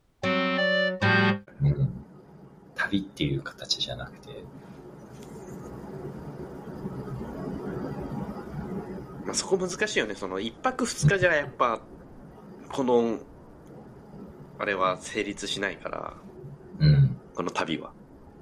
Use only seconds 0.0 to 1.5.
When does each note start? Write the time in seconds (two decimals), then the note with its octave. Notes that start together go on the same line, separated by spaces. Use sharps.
0.23 F#3 C4
0.57 D5
1.02 A2 F3 G3 F#4 G6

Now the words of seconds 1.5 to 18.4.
い。うん。旅っていう形じゃなくて、まあ、そこ難しいよね。その、一泊二日じゃやっぱ、この、あれは成立しないから、うん。この旅は。